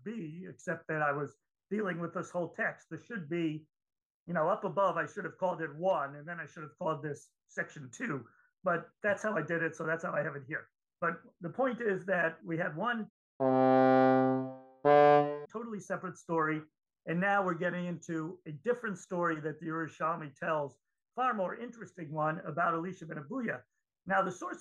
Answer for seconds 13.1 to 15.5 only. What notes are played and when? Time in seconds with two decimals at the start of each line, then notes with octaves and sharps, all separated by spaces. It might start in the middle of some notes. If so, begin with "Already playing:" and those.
13.41 C3
14.85 D3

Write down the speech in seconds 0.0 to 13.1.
B, except that I was dealing with this whole text. There should be, you know, up above, I should have called it one, and then I should have called this section two. But that's how I did it. So that's how I have it here. But the point is that we had one